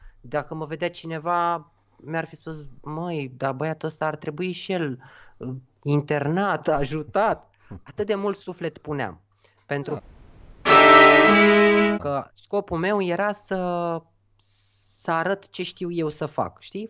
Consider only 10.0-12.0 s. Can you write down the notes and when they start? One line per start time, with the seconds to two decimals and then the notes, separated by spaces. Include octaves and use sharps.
10.66 D3 D#4 G4 E5
11.25 G#3 E4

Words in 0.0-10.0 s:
Dacă mă vedea cineva, mi-ar fi spus, măi, dar băiatul ăsta ar trebui și el uh, internat, ajutat. Atât de mult suflet puneam. Pentru Da.